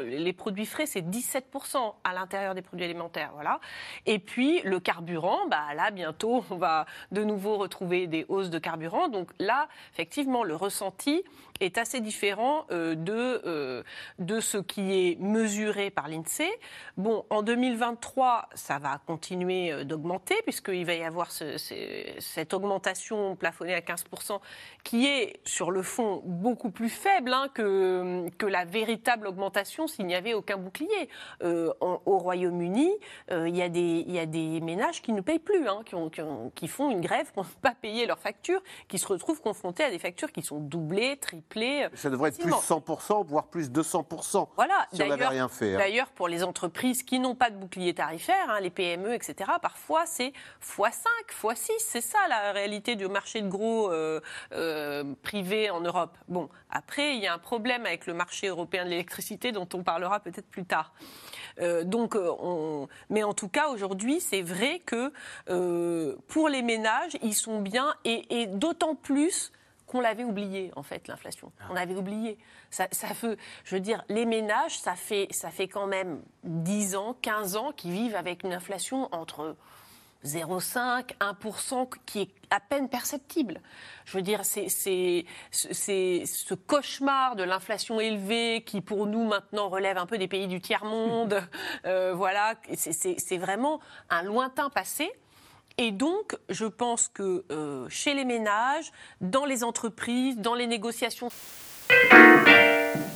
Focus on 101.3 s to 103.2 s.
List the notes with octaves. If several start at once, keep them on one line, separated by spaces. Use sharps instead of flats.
B4 C5
A3 A#3 D#4 F4 F#4 B4
D4 A#4 E5 F5 G5